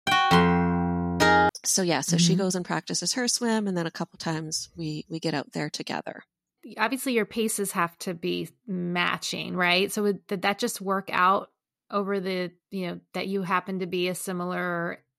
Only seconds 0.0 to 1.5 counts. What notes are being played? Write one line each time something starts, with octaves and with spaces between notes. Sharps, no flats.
F#4 G5
F2 C6
D#4 G#4 A#4